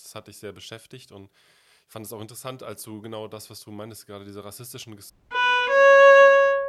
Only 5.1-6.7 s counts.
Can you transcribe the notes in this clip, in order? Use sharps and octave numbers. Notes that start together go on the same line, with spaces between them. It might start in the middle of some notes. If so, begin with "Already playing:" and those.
B4
C#5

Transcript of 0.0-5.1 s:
Das hat dich sehr beschäftigt und Ich fand es auch interessant, als du genau das, was du meintest, gerade diese rassistischen